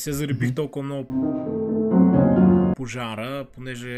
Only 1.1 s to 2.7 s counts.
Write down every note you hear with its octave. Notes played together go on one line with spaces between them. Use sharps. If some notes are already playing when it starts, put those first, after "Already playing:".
Already playing: C3
D#3
A3
A3
F#3 C4
D#2 C#4
F#3 F4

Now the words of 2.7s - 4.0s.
по жара, понеже